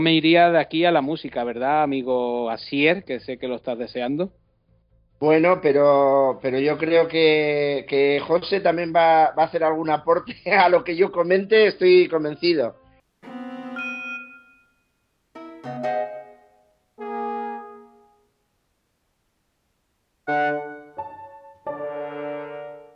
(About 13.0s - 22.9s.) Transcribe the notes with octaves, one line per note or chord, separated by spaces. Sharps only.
B3 C4
F6 D#7
E4 A#4
C#3 B3 D#5
G#4 C5 D#5 F5 F#5 G#5
A#3 G#4
D3 F#5
C#5 A5
D3 A#4 C#5 D5 A5